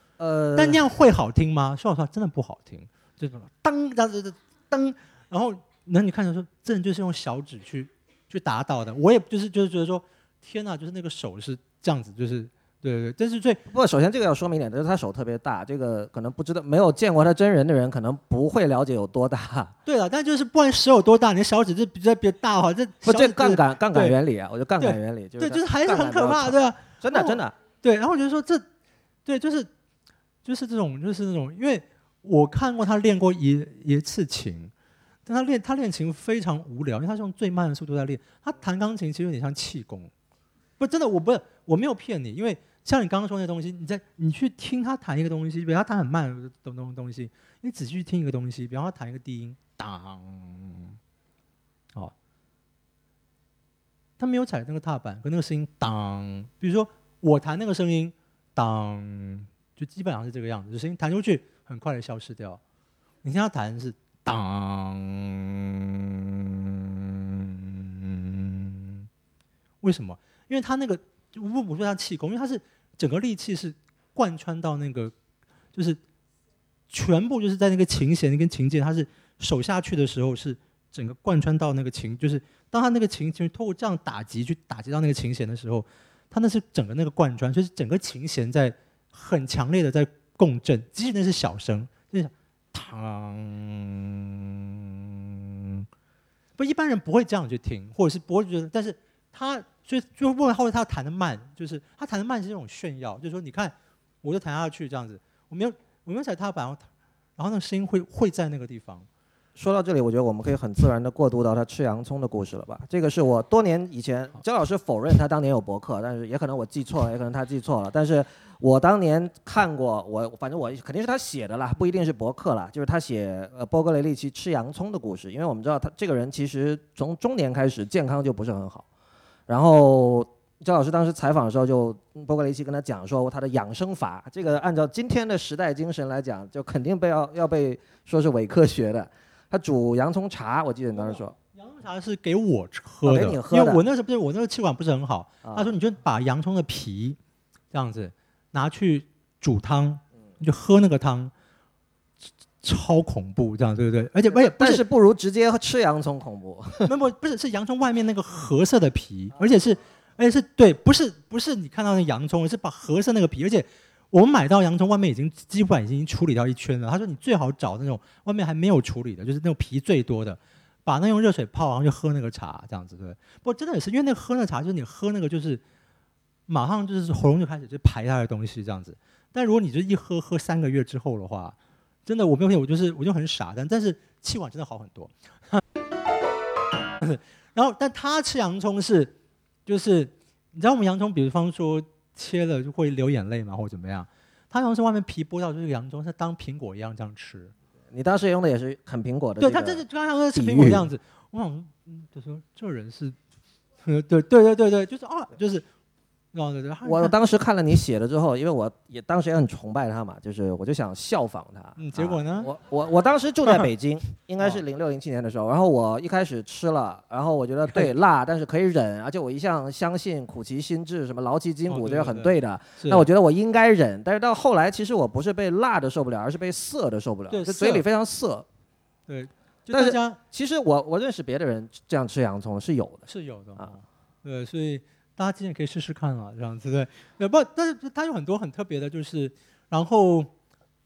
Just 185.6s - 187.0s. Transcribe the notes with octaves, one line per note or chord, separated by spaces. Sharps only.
D4
E4 F#4
A4 D#5 F5 F#5 A5
F#4 A4 B4 D5 E5 A#5
A#4 C#5 E5 C6 D#6
G#1 F6 F7 F#7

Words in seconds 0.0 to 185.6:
呃，但那样会好听吗？说老实话，真的不好听。这种当当当当，然后那你看着说，这人就是用小指去去打倒的。我也就是就是觉得说，天哪，就是那个手是这样子，就是对对对。这是最不过首先这个要说明一点，就是他手特别大，这个可能不知道没有见过他真人的人，可能不会了解有多大。对了，但就是不管手有多大，你的小指就比这比较大哈，这不，这杠杆杠杆原理啊，我觉得杠杆原理就是对，就是还是很可怕，对啊。真的真的。对，然后我觉得说这，对，就是就是这种，就是那种，因为我看过他练过一一次琴，但他练他练琴非常无聊，因为他是用最慢的速度在练。他弹钢琴其实有点像气功，不真的，我不是我没有骗你，因为像你刚刚说那东西，你在你去听他弹一个东西，比如他弹很慢的东东东西，你仔细去听一个东西，比方他弹一个低音，当，哦，他没有踩那个踏板，跟那个声音当，比如说我弹那个声音当，就基本上是这个样子，声音弹出去很快的消失掉。你听他弹是当，为什么？因为他那个我我说他气功，因为他是整个力气是贯穿到那个，就是全部就是在那个琴弦跟琴键，他是手下去的时候是整个贯穿到那个琴，就是当他那个琴琴透过这样打击去打击到那个琴弦的时候，他那是整个那个贯穿，所以是整个琴弦在很强烈的在共振，即使那是小声，嗯，不一般人不会这样去听，或者是不会觉得，但是他所以就问后来他弹的慢，就是他弹的慢是一种炫耀，就是说你看我就弹下去这样子，我没有我没有踩踏板，然后然后那个声音会会在那个地方。说到这里，我觉得我们可以很自然的过渡到他吃洋葱的故事了吧？这个是我多年以前，焦老师否认他当年有博客，但是也可能我记错了，也可能他记错了。但是我当年看过，我反正我肯定是他写的啦，不一定是博客啦，就是他写呃波格雷利奇吃洋葱的故事。因为我们知道他这个人其实从中年开始健康就不是很好，然后焦老师当时采访的时候就波格雷奇跟他讲说他的养生法，这个按照今天的时代精神来讲，就肯定被要要被说是伪科学的。他煮洋葱茶，我记得你当时说，洋葱茶是给我喝的，哦给你喝的。因为我那时候不是我那个气管不是很好，啊。他说你就把洋葱的皮这样子拿去煮汤，你就喝那个汤，超恐怖这样对不对？而且而且但是不如直接吃洋葱恐怖。那不不是是洋葱外面那个褐色的皮，而且是而且是对，不是不是你看到那洋葱，而是把褐色那个皮，而且我们买到洋葱外面已经基本上已经处理掉一圈了。他说你最好找那种外面还没有处理的，就是那种皮最多的，把那用热水泡，然后就喝那个茶这样子，对不？过真的也是因为那喝那茶，就是你喝那个就是马上就是喉咙就开始就排它的东西这样子。但如果你就一喝喝三个月之后的话，真的我没有骗我就是我就很傻，但但是气管真的好很多。